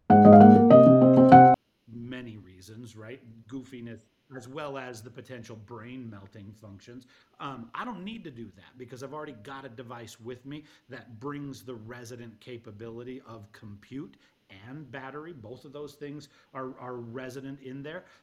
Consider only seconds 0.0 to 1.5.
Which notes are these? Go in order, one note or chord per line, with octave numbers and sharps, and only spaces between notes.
G#2 F#5
G#2 D#5
F5
A#3 F#5
A#3
C3 D#5
C3
C4
C4
C3 F#5